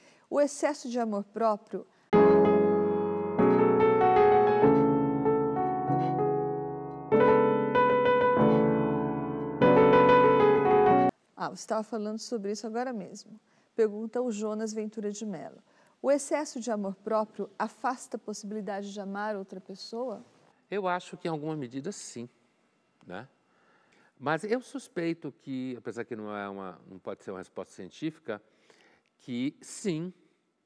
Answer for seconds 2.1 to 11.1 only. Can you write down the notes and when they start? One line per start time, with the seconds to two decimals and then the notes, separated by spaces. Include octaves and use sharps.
2.13 F#2 E3 G#3 C#4 G#4
2.45 G#4
3.38 B2 F#3 A3 C#4 G#4
3.58 A4
3.80 A4
4.01 F#4
4.16 G#4
4.32 F#5
4.47 G#5
4.62 D2 C#3 E3 A3 C#4 A4
5.25 A4
5.56 F#4
5.88 C#2 C#3 E3 F#4
6.18 G#4
7.12 C#3 G#3 B3 D4 A4
7.20 B4
7.28 A4
7.75 B4
7.90 B4
8.05 B4
8.21 B4
8.37 D2 C#3 E3 A3 D4
9.61 C#3 F#3 B3 D4 B4
9.76 A4
9.93 B4
10.09 B4
10.24 A4
10.40 G#4
10.56 G#4
10.65 F#4
10.71 G#4
10.86 B2 F#3 C#4 F#4